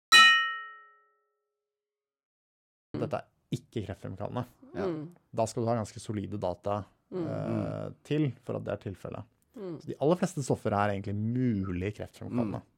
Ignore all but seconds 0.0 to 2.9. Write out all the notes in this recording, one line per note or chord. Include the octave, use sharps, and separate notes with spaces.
E6 A#6 D#7 F#7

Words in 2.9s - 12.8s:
at dette er ikke kreftfremkallende. Ja. Mm. Da skal du ha ganske solide data Mm. uh, til for at det er tilfellet. Mm. Så de aller fleste stoffer er egentlig mulig kreftfremkallende,